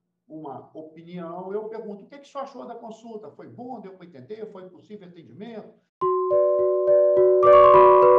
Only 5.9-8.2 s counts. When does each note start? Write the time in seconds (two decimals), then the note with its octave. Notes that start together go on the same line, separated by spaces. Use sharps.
6.01 F#4 C6
6.31 B4 D5
6.59 F#4
6.87 B4 D5
7.17 F#4
7.43 B4 D5 D6
7.53 C#6
7.64 C6
7.74 F#4 B5
8.02 B4